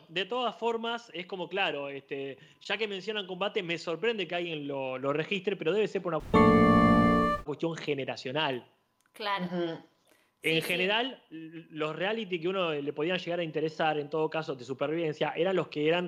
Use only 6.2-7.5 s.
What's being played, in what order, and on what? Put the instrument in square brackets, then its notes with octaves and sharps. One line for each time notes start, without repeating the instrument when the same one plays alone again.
[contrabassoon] A#1 [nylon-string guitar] A2 [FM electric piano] A4 C#6 C7 [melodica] D5